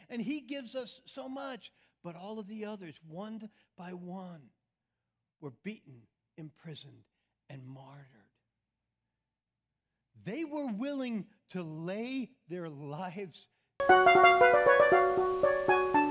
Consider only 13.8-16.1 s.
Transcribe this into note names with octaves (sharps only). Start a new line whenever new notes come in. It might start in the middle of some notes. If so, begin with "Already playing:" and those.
Already playing: C#5
F#4 F#5
F5
F#4
F5
B4 F5
D5
B4 C#5
D5
F#4 F5
F#4
C#5 D5
F#4 G#5
D4 A5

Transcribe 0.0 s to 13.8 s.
and he gives us so much. But all of the others, one by one, were beaten, imprisoned, and martyred. They were willing to lay their lives